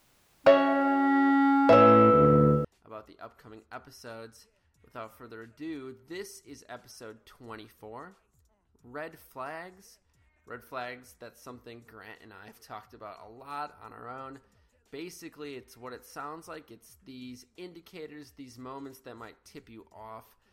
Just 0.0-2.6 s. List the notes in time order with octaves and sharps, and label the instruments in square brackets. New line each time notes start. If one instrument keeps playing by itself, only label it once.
[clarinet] C#4 [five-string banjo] F#4 C#5 E5
[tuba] A2 [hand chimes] B4 E6 [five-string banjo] C#5 E5
[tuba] D2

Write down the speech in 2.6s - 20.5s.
about the upcoming episodes without further ado, this is episode 24 Red Flags. Red Flags, that's something Grant and I have talked about a lot on our own. Basically, it's what it sounds like. It's these indicators, these moments that might tip you off